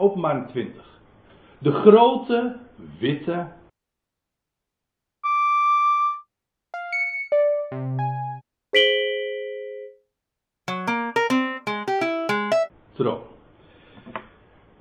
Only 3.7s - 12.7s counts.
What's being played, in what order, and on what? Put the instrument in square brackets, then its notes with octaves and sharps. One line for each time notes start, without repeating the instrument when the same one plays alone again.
[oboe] D6
[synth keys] F5
C#7
D5
C3
G#5
[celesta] G#4 C5 B6 D7 F#7 G7
[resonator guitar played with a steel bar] F#3
A#3
A#4
C4
G#3
G4
E4
G#3
E5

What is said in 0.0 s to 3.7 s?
Openbaring 20. De grote witte